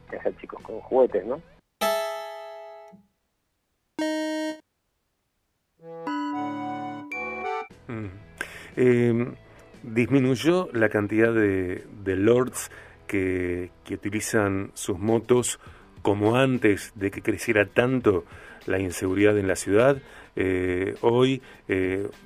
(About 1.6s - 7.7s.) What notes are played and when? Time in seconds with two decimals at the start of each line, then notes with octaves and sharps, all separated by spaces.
1.81 G#4 A4 E5
3.99 D#4 D#5
5.80 E3
6.07 D4 B5 F#6
6.33 A2 D3 F#5
7.12 D2 E3 F#4 D7
7.43 G4 A4 F#5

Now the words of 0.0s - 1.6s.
haya chicos con juguetes, ¿no?